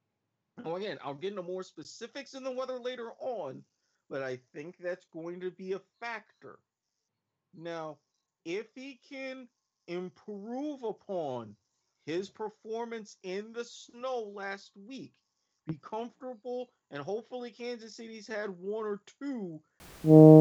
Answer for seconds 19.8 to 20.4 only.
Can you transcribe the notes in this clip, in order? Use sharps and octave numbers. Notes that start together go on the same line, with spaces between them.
D#3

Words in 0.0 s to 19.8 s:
Now, again, I'll get into more specifics in the weather later on, but I think that's going to be a factor. Now, if he can improve upon his performance in the snow last week, be comfortable, and hopefully Kansas City's had one or two